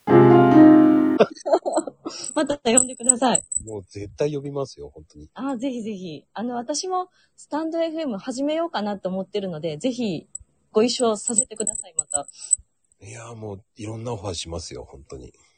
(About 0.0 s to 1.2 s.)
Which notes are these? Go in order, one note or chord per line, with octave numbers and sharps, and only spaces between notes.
C3 F3 G#3 G#4
F4
D#4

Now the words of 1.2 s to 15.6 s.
また呼んでください。もう絶対呼びますよ、本当に。あ、ぜひぜひ。あの、私もスタンド FM 始めようかなと思ってるので、ぜひ ご一緒させてください、また。いやーもういろんなオファーしますよ、本当に。